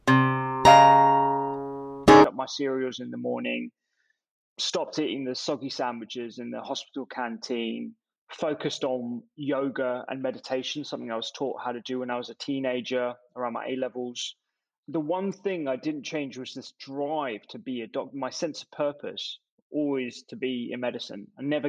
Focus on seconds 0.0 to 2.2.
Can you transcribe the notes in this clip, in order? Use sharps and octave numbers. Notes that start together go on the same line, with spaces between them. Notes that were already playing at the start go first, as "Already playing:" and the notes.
C3
C#3 D#5 F5 A#5
D3 C#4 D#4 G#4 A#4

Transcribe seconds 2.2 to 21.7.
up my cereals in the morning, stopped eating the soggy sandwiches in the hospital canteen, focused on yoga and meditation, something I was taught how to do when I was a teenager around my A levels. The one thing I didn't change was this drive to be a doctor, my sense of purpose always to be in medicine. I never